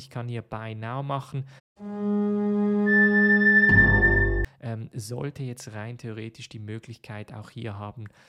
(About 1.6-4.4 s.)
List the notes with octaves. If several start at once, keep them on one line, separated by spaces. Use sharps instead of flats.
G#3
A6
G1